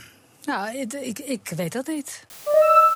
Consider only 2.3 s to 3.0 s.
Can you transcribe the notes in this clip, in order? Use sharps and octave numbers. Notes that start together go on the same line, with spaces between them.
D5
D#5
E6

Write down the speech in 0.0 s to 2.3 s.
Nou, ik, ik, ik weet dat niet.